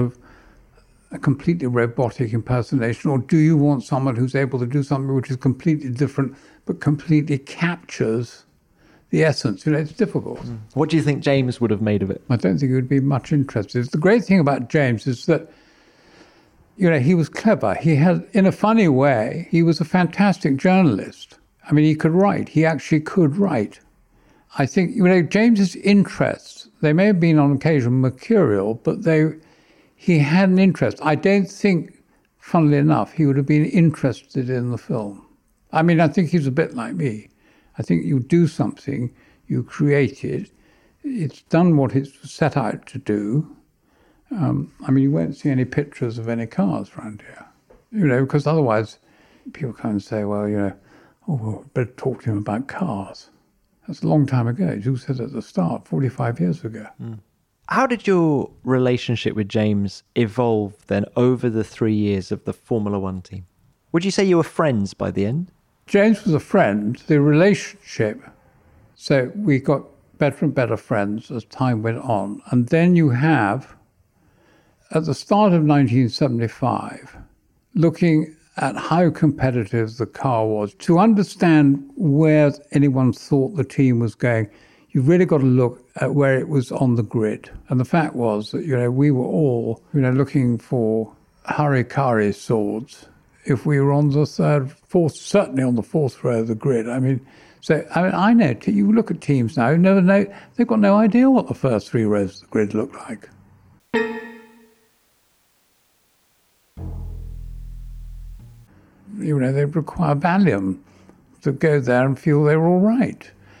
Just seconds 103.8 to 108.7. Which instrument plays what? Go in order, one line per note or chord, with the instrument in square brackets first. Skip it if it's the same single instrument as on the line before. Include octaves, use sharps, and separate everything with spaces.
[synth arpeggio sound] A#3 A4 A#6 D#7
[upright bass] E1
A#2